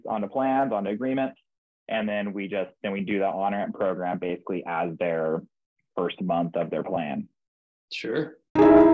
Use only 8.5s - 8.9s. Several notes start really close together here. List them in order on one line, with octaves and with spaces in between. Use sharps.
D#4 G#4 E4 E5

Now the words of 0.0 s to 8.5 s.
onto plans, onto agreements. And then we just, then we do the on ramp program basically as their first month of their plan. Sure.